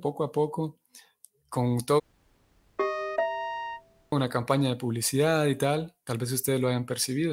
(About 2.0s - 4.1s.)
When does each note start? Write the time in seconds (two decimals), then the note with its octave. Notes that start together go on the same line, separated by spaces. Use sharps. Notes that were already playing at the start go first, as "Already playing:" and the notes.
2.79 G4 D#5
3.18 E5 A#5